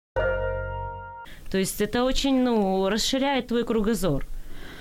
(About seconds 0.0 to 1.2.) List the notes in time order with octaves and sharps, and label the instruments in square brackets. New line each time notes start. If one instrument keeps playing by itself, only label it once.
[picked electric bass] F#1 [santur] A#4 F5 [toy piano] C5 D#5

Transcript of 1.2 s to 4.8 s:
То есть это очень, ну, расширяет твой кругозор.